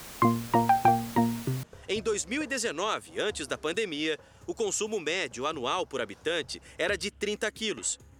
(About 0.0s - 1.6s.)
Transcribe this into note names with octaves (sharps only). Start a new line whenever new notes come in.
A#2 A#3 C6
A#2 A#3 A#5
G5
A#2 A#3 G5
A#2 A#3 A#5
C3